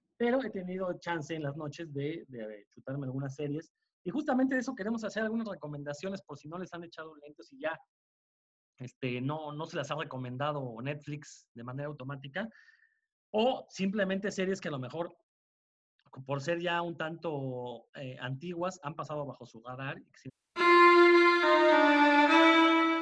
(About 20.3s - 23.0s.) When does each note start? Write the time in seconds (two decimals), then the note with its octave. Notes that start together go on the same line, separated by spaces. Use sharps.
20.57 F4
21.14 F4
21.43 D#4
21.72 D4
22.28 E4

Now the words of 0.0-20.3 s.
pero he tenido chance en las noches de, de, chutarme algunas series. Y justamente de eso queremos hacer algunas recomendaciones por si no les han echado lentes y ya este, no, no se las ha recomendado Netflix de manera automática. O simplemente series que a lo mejor, por ser ya un tanto eh, antiguas, han pasado bajo su radar y que sin